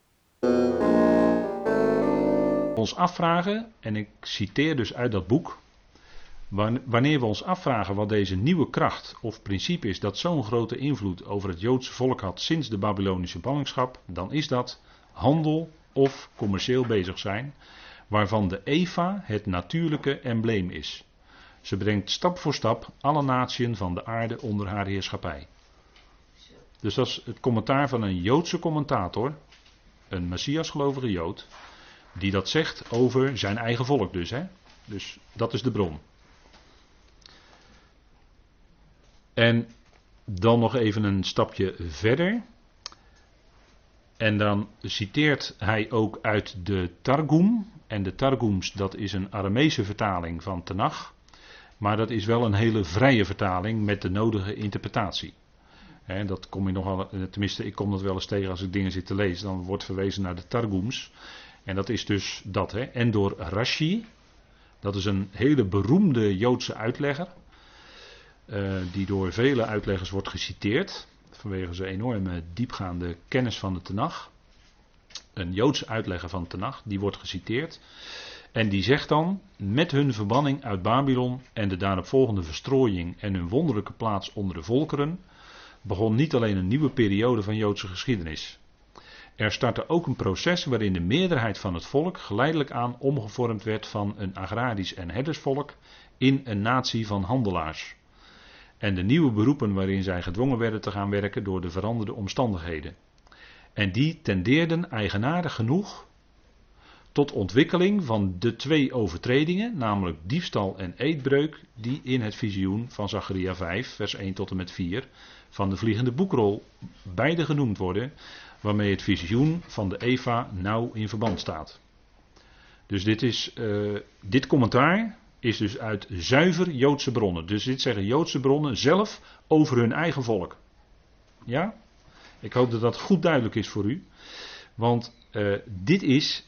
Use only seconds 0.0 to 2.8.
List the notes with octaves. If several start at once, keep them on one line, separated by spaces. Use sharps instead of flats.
F2 B2
A#1 G#3
G3
G#1 A3
D4